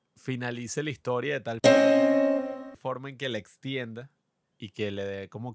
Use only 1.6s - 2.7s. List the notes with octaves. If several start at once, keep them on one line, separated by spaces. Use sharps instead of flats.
C4 C#4 D#5